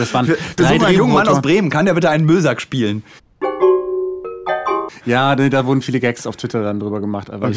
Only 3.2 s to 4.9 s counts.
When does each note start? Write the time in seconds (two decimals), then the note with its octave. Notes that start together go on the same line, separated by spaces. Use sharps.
3.42 D#4 G4 G#4 C5 G5
3.60 F#4 G4 D5 A5 C6
4.25 A#4
4.46 C#5 D#5 F#5 G5 A5 D#6
4.66 E4 G4 G#4 G#5 C6 D#6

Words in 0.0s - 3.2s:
Das waren drei einen jungen Mann aus. Bremen. Kann der bitte einen Müllsack spielen?